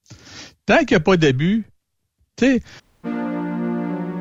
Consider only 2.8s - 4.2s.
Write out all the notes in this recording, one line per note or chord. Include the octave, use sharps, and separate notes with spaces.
F3 A#3 D4
F#3